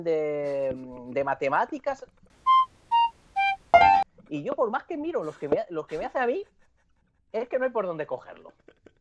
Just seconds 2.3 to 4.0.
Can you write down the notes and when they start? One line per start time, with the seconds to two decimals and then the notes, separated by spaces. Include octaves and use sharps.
2.46 C6
2.91 A#5
3.36 G5
3.74 F5
3.81 G5 A5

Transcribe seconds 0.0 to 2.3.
de, de, matemáticas?